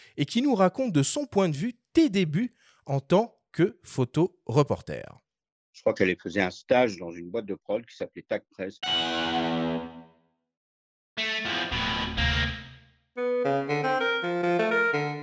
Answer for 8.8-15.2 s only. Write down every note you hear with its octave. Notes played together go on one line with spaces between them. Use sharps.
E2 F#5
A3
E2 F3
D1 F2 B2
D2 C3 A#3 C4
B3
C#3
D3
C4
A#4
F3
F3
A3
A#4
D3